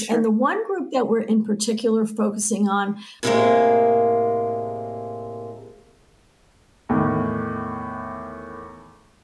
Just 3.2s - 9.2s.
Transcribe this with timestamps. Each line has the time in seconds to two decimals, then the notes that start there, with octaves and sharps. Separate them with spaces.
3.23 A2 C3 E3 G3 G#3 A#3
6.89 E2 A2 D#3